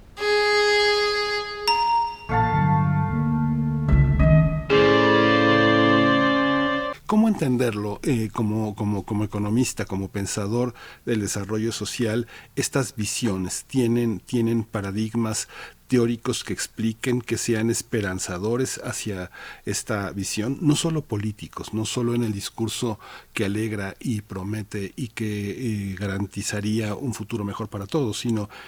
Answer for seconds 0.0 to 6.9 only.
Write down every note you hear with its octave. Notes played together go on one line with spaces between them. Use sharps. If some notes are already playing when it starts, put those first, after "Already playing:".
G#4
A#5
A1 A#2 A3 F5 A5
G2 D3 F#3
D2 A#3
C#2 F4 E5
D#3 C#4 D#5
A2 C#3 G#4 C5 D5